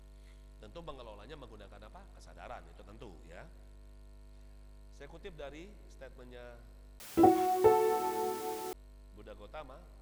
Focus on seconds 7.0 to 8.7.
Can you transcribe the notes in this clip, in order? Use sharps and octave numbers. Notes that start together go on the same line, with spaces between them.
E4
F#4
A4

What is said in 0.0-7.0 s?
Tentu mengelolanya menggunakan apa? Kesadaran, itu tentu ya. Saya kutip dari statementnya